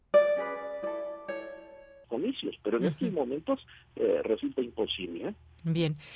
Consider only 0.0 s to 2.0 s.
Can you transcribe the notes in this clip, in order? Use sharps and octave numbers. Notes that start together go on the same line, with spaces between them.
D5
C#4 G#4 B4
E4 A4 D5
E4 A4 C#5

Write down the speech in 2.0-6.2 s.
comicios, pero en estos momentos resulta imposible. Bien,